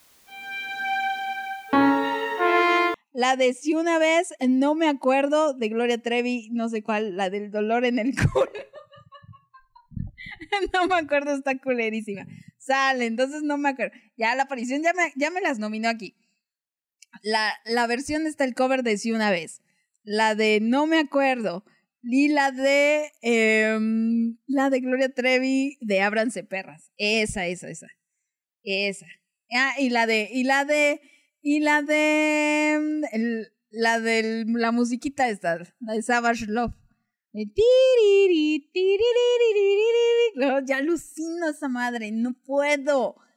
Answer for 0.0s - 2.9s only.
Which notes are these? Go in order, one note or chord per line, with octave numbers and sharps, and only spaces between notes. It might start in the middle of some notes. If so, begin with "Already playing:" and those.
G5
C#4 A4 A#5
E4 F4 A4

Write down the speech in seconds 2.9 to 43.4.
la de si una vez, no me acuerdo de Gloria Trevi, no sé cuál, la del dolor en el culo. no me acuerdo, está culerísima. Sale, entonces no me acuerdo. Ya la aparición ya me, las nominó aquí. La, la versión está el cover de Sí una vez. La de No me acuerdo. Y la de em, la de Gloria Trevi de Ábranse Perras. Esa, esa, esa. Esa. Ah, y la de, y la de, y la de la de la musiquita esta, la de Savage Love. No, Ya alucino esa madre, no puedo.